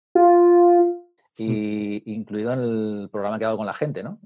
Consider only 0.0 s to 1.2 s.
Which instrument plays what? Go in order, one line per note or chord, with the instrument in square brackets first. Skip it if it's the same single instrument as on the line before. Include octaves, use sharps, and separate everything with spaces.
[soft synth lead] F4